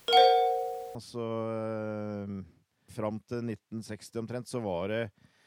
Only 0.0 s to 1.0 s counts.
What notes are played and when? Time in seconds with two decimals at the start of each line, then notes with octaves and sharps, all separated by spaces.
0.08 A#4
0.13 F#5
0.17 C5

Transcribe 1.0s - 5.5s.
Altså Fram til 1960 omtrent så var det